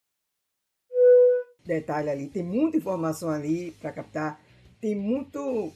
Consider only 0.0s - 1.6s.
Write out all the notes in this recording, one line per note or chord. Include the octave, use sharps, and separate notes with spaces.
B4